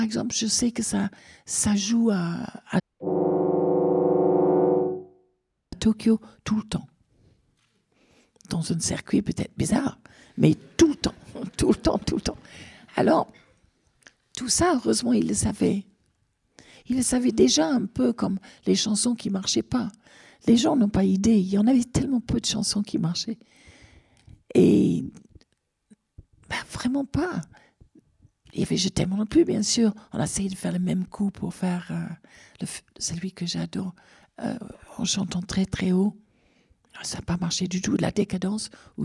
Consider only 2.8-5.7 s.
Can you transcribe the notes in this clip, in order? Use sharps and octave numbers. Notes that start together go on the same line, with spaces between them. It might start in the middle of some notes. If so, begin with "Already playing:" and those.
G2 D#3 F3 F#4 B4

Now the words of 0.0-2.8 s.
exemple, je sais que ça, ça joue à, à